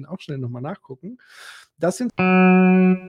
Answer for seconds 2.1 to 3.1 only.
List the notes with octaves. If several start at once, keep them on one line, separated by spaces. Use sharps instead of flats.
F#3